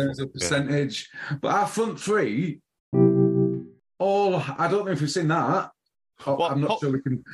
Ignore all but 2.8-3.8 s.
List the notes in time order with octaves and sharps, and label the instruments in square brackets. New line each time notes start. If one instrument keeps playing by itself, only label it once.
[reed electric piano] C3 F#3 B3 E4 G4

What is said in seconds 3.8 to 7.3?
all, I don't know if we've seen that. Oh, what, I'm not sure we can.